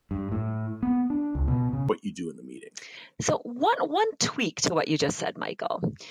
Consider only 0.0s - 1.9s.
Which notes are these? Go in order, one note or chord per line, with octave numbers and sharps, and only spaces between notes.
G2
A2
B3
D4
C#2
B2
C#3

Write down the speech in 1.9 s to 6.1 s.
what you do in the meeting. So one one tweak to what you just said, Michael.